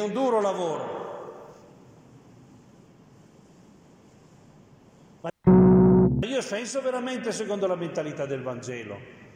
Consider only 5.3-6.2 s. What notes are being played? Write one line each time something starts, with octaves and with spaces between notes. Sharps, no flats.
C#2 B2 F#3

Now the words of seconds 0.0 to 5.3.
un duro lavoro. Ma